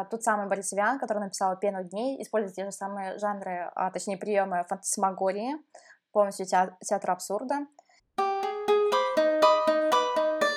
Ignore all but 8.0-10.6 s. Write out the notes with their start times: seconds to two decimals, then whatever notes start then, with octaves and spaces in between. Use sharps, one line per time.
8.18 G4
8.43 G#4
8.68 G#4
8.92 C5 B5 D6
9.17 D#4
9.42 D#5 B5 D6
9.67 D#4
9.92 B4 B5 D6
10.16 D#4
10.41 D5